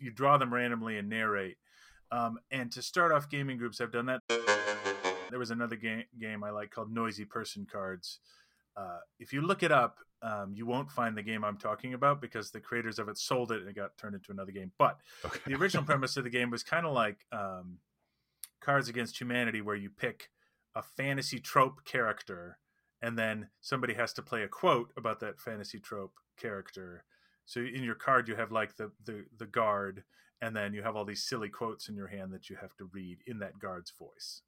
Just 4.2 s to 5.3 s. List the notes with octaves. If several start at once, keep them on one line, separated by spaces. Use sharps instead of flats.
A#2
G#2
G#2
G2
F#2